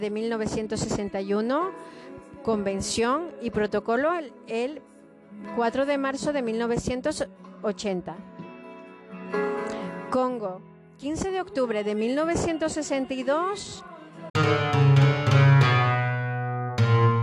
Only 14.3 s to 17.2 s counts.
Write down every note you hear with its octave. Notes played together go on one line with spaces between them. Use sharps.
D#3
D3
C#3
C#3
D3
C3
C#3
B2
A#2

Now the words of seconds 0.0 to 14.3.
de 1961, convención y protocolo el 4 de marzo de 1980. Congo, 15 de octubre de 1962,